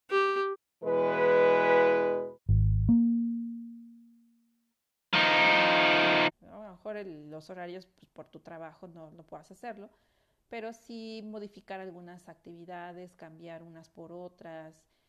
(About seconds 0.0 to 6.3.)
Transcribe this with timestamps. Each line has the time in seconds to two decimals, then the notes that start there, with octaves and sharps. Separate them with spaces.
0.11 G4
0.83 E2 B2 E3 G#3 B4
2.49 G#1
2.89 A#3
5.13 F3 D#4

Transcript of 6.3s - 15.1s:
A lo mejor los horarios pues, por tu trabajo no, no puedas hacerlo, pero sí modificar algunas actividades, cambiar unas por otras,